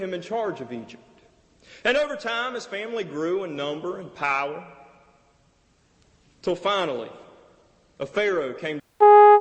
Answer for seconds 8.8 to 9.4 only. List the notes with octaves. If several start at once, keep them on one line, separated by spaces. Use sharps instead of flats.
G#4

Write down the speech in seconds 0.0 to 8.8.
him in charge of Egypt. And over time, his family grew in number and power. Till finally, a Pharaoh came